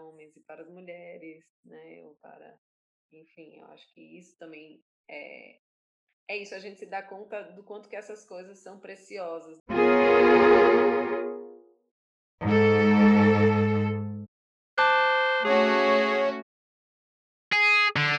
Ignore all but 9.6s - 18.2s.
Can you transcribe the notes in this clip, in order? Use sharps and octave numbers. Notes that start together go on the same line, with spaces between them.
B3 F4 G#4 A#4 C#5
G#2 A4
C5 A5 D6 F#6
A3 C#4 F#4 G#4 C#5
G#4
D3